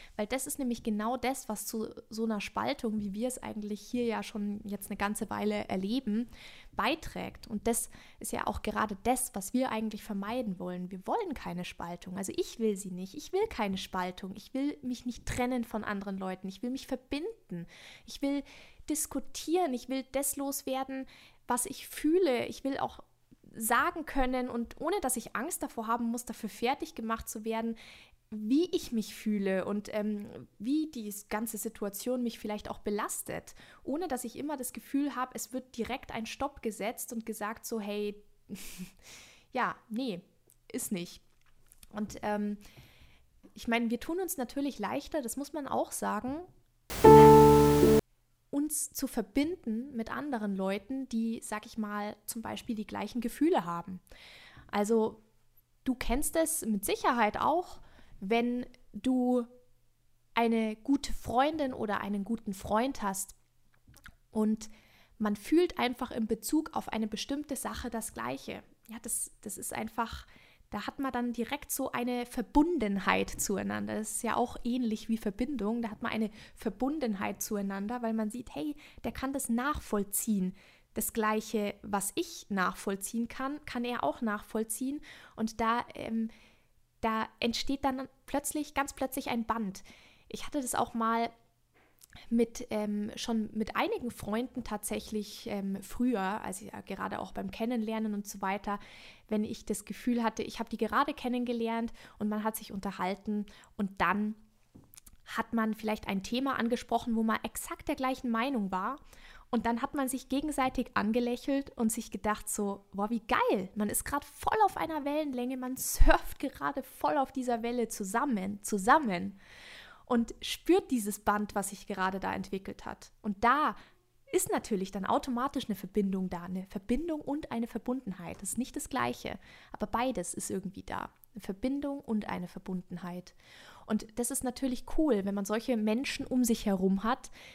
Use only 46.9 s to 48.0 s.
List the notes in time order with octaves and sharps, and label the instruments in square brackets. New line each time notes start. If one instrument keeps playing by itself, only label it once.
[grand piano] D2 D3 A3 A4 A5
A3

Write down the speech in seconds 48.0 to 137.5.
uns zu verbinden mit anderen Leuten, die, sag ich mal, zum Beispiel die gleichen Gefühle haben. Also du kennst es mit Sicherheit auch, wenn du eine gute Freundin oder einen guten Freund hast und man fühlt einfach in Bezug auf eine bestimmte Sache das Gleiche. Ja, das, das ist einfach, da hat man dann direkt so eine Verbundenheit zueinander. Das ist ja auch ähnlich wie Verbindung. Da hat man eine Verbundenheit zueinander, weil man sieht, hey, der kann das nachvollziehen. Das Gleiche, was ich nachvollziehen kann, kann er auch nachvollziehen. Und da, ähm, da entsteht dann plötzlich, ganz plötzlich ein Band. Ich hatte das auch mal mit ähm, schon mit einigen Freunden tatsächlich ähm, früher, also ja, gerade auch beim Kennenlernen und so weiter, wenn ich das Gefühl hatte, ich habe die gerade kennengelernt und man hat sich unterhalten und dann hat man vielleicht ein Thema angesprochen, wo man exakt der gleichen Meinung war. Und dann hat man sich gegenseitig angelächelt und sich gedacht so, boah, wie geil, man ist gerade voll auf einer Wellenlänge, man surft gerade voll auf dieser Welle zusammen, zusammen und spürt dieses Band, was sich gerade da entwickelt hat. Und da ist natürlich dann automatisch eine Verbindung da, eine Verbindung und eine Verbundenheit. Das ist nicht das Gleiche, aber beides ist irgendwie da. Eine Verbindung und eine Verbundenheit. Und das ist natürlich cool, wenn man solche Menschen um sich herum hat,